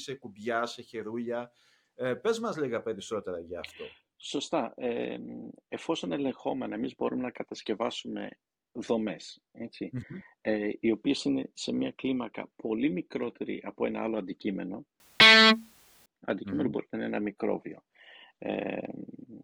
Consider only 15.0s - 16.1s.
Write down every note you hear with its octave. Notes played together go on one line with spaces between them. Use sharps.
A3